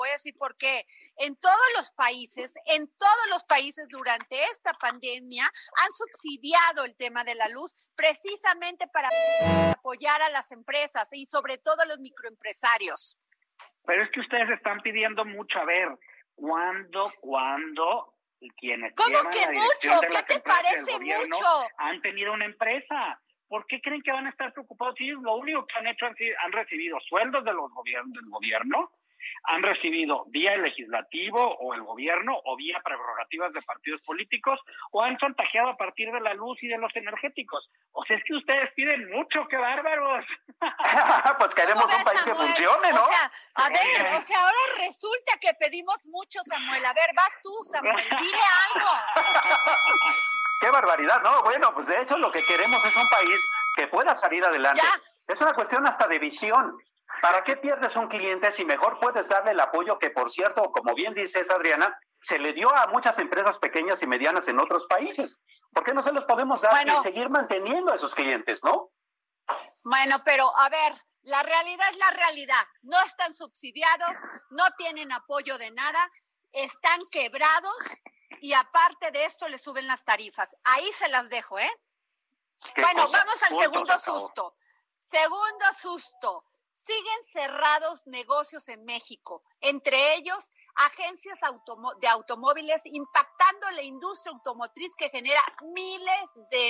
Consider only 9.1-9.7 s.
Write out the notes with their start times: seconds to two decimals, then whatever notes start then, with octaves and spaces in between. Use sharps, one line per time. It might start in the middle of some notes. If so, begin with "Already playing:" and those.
Already playing: E5
9.41 F#2 E3 G#3